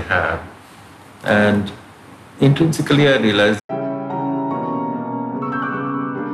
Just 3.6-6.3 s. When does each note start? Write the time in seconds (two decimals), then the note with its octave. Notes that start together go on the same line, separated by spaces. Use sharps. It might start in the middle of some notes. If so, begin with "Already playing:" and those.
3.69 C#3 E3 G3 C#4 E5 G5
4.09 C#3 E3 G3 C#4 F#5 A#5
4.51 B2 A#3 C#4 A#5 C#6
4.92 B2 A#3 C#4
5.32 C#3 G3 B3
5.42 C#6 E6
5.52 E6 G6
5.62 D6 F#6
5.72 C#3 G3 B3 C#6 E6
6.13 C#3 G3 A#3 D4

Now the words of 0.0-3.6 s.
have. And intrinsically, I realized